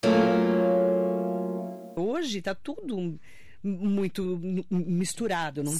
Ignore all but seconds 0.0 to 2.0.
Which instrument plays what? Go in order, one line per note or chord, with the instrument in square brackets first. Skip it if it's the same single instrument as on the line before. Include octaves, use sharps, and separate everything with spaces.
[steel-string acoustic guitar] F#3 A3 A#3 C#4 F4